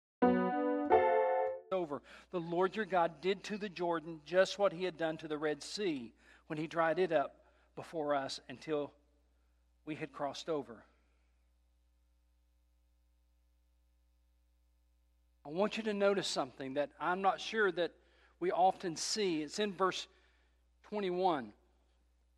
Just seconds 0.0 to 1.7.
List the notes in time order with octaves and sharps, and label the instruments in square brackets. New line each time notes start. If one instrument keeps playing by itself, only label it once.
[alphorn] F#3 [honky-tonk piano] B3
[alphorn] D4
[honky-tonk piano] F#4 A4 F5 [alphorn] C5